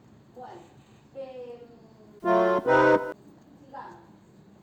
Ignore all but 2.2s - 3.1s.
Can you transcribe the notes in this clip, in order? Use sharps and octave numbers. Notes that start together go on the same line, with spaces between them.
F#3 A3 F4
C3 C4 D#4 B4